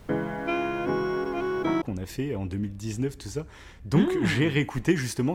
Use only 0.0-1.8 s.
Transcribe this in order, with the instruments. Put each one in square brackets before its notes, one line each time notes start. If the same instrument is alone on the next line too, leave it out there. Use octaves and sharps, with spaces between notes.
[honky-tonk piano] C#3 E3 G#3
[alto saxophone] F4
[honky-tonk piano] C#3 E3 G#3 [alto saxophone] F#4
[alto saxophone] F#4
F4
F#4
[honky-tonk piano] D#3 F#3 [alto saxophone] E4